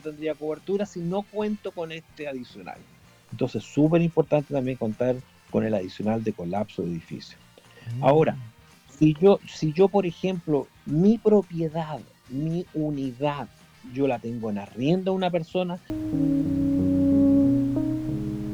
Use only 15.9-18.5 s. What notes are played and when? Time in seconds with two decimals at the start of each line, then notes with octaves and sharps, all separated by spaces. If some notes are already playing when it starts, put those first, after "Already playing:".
Already playing: G#2 D#4
16.13 D#3 C#4
16.45 F#2 C#4
16.79 F#2
17.12 G#3
17.44 B2
17.76 D#4
18.09 C#2 G#3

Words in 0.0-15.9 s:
tendría cobertura si no cuento con este adicional. Entonces, súper importante también contar con el adicional de colapso de edificio. Mm. Ahora, si yo, si yo, por ejemplo, mi propiedad, mi unidad, yo la tengo en arriendo a una persona,